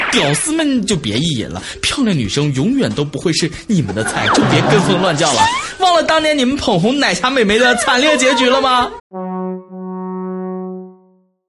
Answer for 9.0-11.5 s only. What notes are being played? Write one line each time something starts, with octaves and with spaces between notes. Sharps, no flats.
F#3
F#3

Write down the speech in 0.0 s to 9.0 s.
屌丝们就别意淫了，漂亮女生永远都不会是你们的菜，就别跟风乱叫了。忘了当年你们捧红奶茶美眉的惨烈结局了吗？